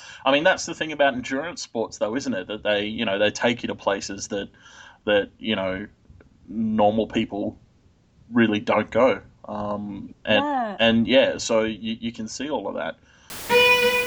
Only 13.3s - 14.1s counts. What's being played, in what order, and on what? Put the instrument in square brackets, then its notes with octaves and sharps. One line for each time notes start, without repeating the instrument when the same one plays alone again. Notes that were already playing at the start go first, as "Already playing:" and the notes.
[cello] B4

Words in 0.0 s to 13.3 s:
i mean that's the thing about endurance sports though isn't it? That they you know they take you to places that that you know normal people really don't go. Um and yeah. and yeah so you, you can see all of that